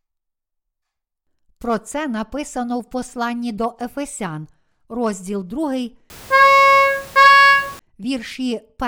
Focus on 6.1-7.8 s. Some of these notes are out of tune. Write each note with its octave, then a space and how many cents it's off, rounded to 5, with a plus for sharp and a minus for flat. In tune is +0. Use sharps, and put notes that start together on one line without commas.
C#5 -15
C#5 +5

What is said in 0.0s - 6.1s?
Про це написано в посланні до Ефесян, розділ 2,